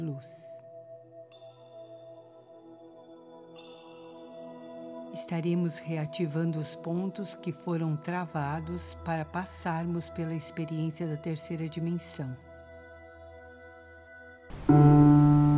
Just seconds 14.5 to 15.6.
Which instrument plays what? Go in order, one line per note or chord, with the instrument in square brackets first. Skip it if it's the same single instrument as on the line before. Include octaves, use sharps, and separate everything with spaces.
[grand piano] D3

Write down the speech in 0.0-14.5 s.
luz. Estaremos reativando os pontos que foram travados para passarmos pela experiência da terceira dimensão.